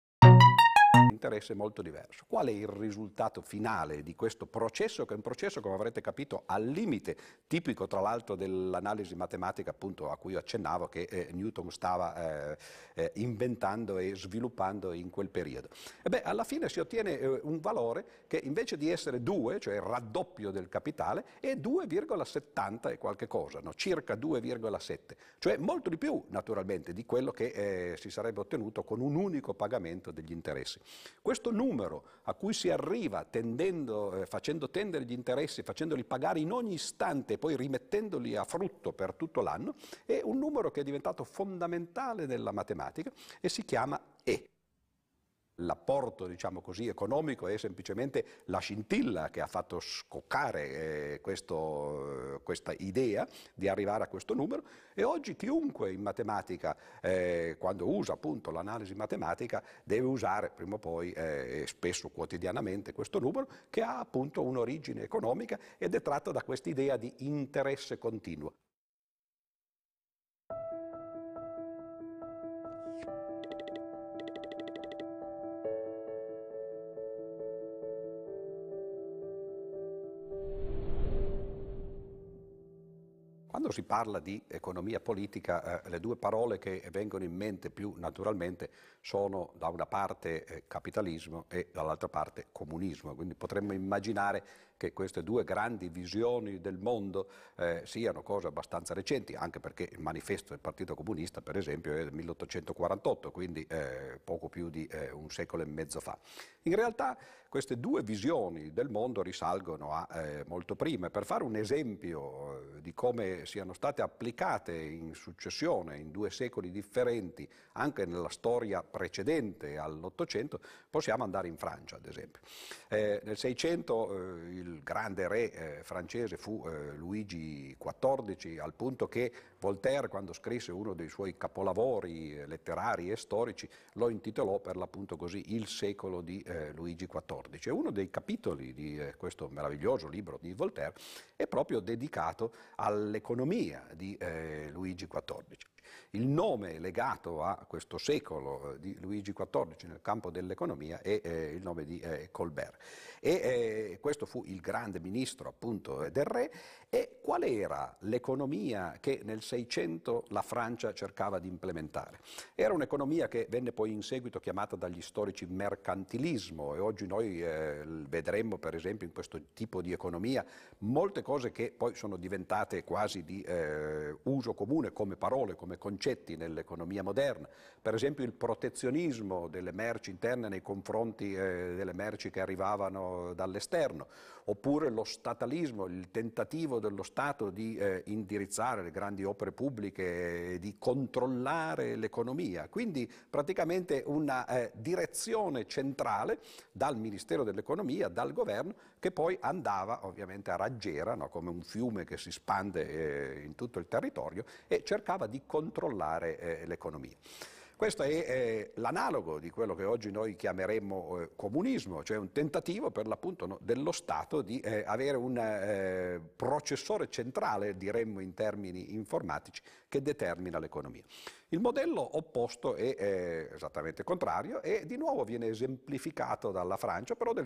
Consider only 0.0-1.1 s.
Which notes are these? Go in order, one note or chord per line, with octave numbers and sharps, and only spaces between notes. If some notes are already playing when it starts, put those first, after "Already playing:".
B2 F#3 A#5
B5
A#5
G#5
B2 A#5